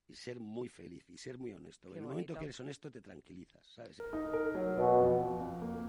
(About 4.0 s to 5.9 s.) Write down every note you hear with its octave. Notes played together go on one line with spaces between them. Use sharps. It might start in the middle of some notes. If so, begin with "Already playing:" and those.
Already playing: A#4
D#4
A#4
F#3
B2 B3
F2
F2
F2
A#3